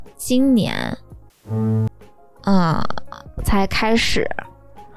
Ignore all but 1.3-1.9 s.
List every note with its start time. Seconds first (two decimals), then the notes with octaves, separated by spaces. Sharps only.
1.46 A2